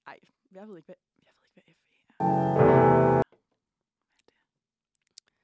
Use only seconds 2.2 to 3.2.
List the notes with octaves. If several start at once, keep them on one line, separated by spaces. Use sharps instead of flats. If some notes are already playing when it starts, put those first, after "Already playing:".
Already playing: F#2 C#3 E3 A3 G5 A5
E2 C3 E3 A3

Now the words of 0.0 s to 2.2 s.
Ej, jeg ved ikke, hvad, jeg ved ikke, hvad FE er.